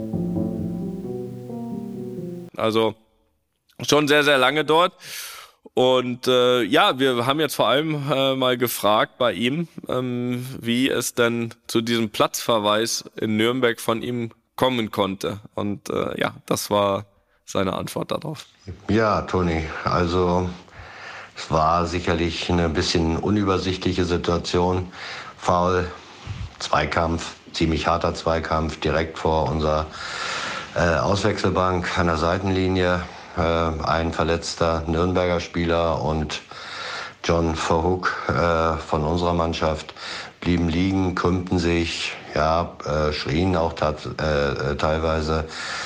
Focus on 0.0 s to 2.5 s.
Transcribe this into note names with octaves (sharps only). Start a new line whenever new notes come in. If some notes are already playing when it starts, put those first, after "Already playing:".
Already playing: A2
A#1
A2
A#1
G3
B2
B2
A#3
G3
B2
F3